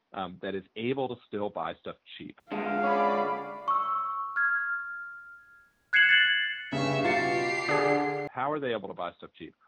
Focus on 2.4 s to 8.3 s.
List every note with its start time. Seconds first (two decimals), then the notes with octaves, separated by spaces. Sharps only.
2.52 D3 G#3 F5
2.83 C#4 D5 B5 D6
3.68 C#6 E6
4.36 F6 G#6
5.93 F#6 G#6 C7 C#7 E7 F#7
6.09 A6 C7 F#7
6.73 G2 C#3 E5 C#6
7.04 B2 F4 G4 A6 C7 C#7
7.69 D3 D4 G#4